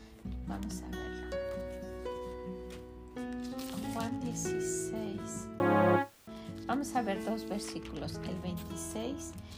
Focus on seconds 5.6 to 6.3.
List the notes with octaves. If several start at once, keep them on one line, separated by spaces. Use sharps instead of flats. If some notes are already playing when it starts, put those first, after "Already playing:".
Already playing: G#2 F3 C#4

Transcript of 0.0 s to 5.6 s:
vamos a verlo. Juan 16.